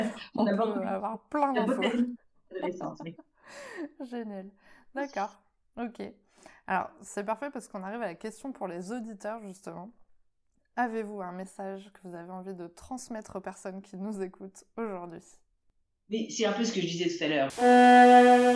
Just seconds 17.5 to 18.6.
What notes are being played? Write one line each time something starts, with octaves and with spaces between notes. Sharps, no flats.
B3